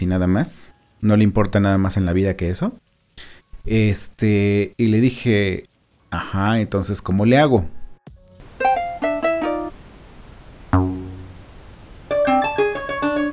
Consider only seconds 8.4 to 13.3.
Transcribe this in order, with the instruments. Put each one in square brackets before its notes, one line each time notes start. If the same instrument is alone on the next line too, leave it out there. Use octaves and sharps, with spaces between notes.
[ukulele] C5 G5
F5
D4 E5
E4 E5
D#4 F4 D5
[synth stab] F#2
[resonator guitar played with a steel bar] D5
C4
A5
G#4
C#5
C#5
D4
C#5